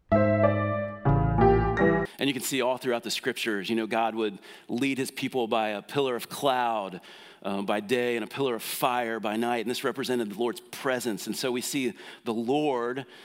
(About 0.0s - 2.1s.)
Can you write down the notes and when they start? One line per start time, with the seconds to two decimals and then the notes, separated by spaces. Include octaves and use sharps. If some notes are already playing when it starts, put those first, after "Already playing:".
0.12 G#2 C5 E5
0.43 D5
1.05 A1 A2 C#3
1.38 A#2 G4
1.77 E3 G3 A#6